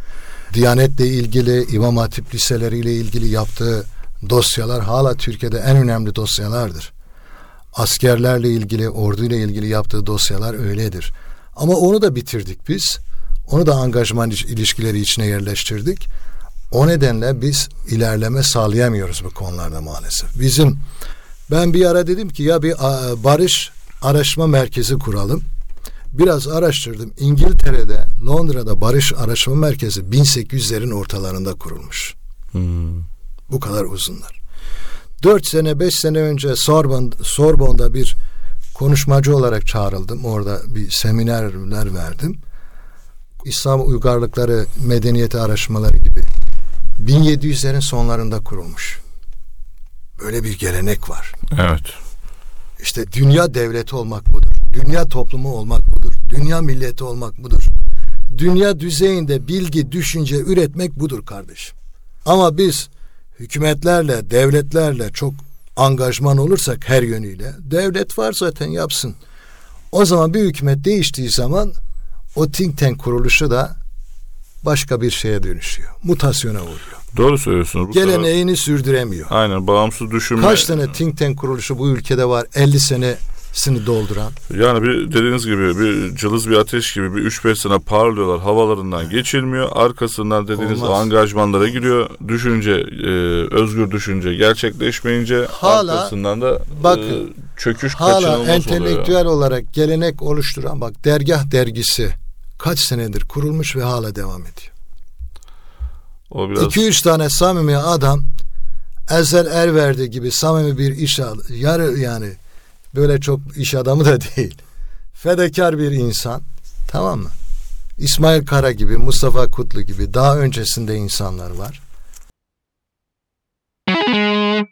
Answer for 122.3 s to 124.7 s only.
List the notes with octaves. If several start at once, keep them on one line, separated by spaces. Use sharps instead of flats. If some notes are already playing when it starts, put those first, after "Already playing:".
F#3
E4
G#4
B3
G#3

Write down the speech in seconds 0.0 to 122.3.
Diyanetle ilgili, İmam Hatip liseleriyle ilgili yaptığı dosyalar hala Türkiye'de en önemli dosyalardır. Askerlerle ilgili, orduyla ilgili yaptığı dosyalar öyledir. Ama onu da bitirdik biz. Onu da angajman iş- ilişkileri içine yerleştirdik. O nedenle biz ilerleme sağlayamıyoruz bu konularda maalesef. Bizim ben bir ara dedim ki ya bir barış araştırma merkezi kuralım. Biraz araştırdım. İngiltere'de, Londra'da barış araştırma merkezi 1800'lerin ortalarında kurulmuş. Hmm. Bu kadar uzunlar. Dört sene, beş sene önce Sorbon, Sorbon'da bir konuşmacı olarak çağrıldım. Orada bir seminerler verdim. İslam uygarlıkları, medeniyeti araştırmaları gibi. 1700'lerin sonlarında kurulmuş. Böyle bir gelenek var. Evet. İşte dünya devleti olmak budur. Dünya toplumu olmak budur. Dünya milleti olmak budur. Dünya düzeyinde bilgi, düşünce üretmek budur kardeşim. Ama biz hükümetlerle, devletlerle çok angajman olursak her yönüyle, devlet var zaten yapsın. O zaman bir hükümet değiştiği zaman o think tank kuruluşu da başka bir şeye dönüşüyor. Mutasyona uğruyor. Doğru söylüyorsunuz. Bu kadar- Geleneğini sürdüremiyor. Aynen bağımsız düşünme. Kaç tane think tank kuruluşu bu ülkede var 50 senesini dolduran? Yani bir dediğiniz gibi bir cılız bir ateş gibi bir 3-5 sene parlıyorlar. Havalarından geçilmiyor. Arkasından dediğiniz Olmaz. angajmanlara giriyor. Düşünce, e, özgür düşünce gerçekleşmeyince Hala- arkasından da bakın, e, çöküş Hala kaçınılmaz oluyor. entelektüel olarak gelenek oluşturan bak dergah dergisi kaç senedir kurulmuş ve hala devam ediyor. O biraz 2-3 tane samimi adam Ezel Erverdi gibi samimi bir iş ad- yarı yani böyle çok iş adamı da değil. Fedakar bir insan tamam mı? İsmail Kara gibi, Mustafa Kutlu gibi daha öncesinde insanlar var.